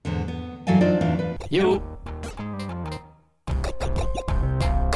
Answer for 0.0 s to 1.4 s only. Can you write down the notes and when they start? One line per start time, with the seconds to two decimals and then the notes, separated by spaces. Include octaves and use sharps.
0.05 E2 G#2 D3
0.28 B3
0.67 G2 E3 F#3 A4 F5 G#5
0.81 D4 D#4 F4 C5 D5
1.01 E2 A2 E3 D4 F5
1.19 B4